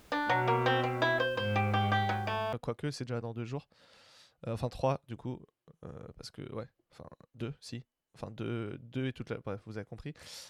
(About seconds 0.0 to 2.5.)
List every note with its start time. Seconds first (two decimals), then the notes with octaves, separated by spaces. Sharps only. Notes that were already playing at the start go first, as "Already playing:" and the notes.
0.12 D4
0.29 B2 F#3
0.48 A#3
0.66 C4
0.84 C4
1.02 E4
1.20 C5
1.37 G#2 C5
1.56 G4
1.74 G4
1.92 G4
2.09 F#3
2.27 A3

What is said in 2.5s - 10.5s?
Quoique, c'est déjà dans deux jours. Enfin trois du coup, parce que ouais, enfin deux, si, enfin deux, deux et toute la. Bref, vous avez compris.